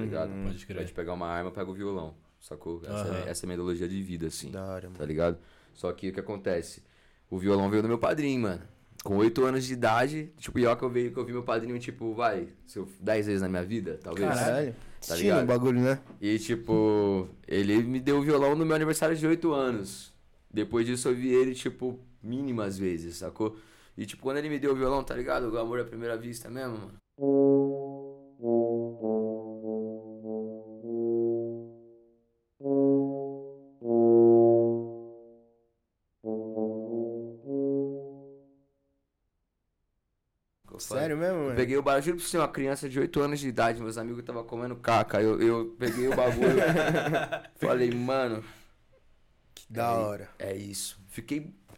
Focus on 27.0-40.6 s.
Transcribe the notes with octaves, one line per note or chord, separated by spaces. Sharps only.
C#3
A#2
A2
A2
A2
A#2
C#3
A#2
A2
A2
A#2
C#3